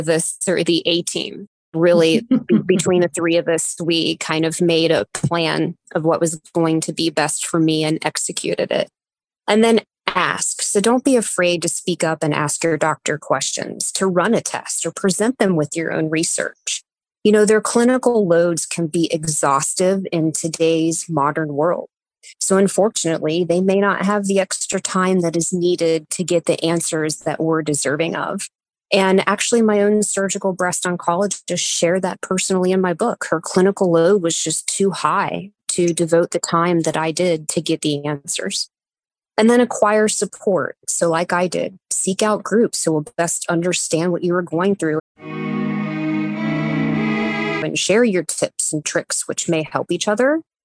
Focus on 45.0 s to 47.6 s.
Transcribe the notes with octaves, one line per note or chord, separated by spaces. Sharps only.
D#3 G#3 B3 D#4 F#4
D#4
D#3 A3 C#4 E4
E4 G#4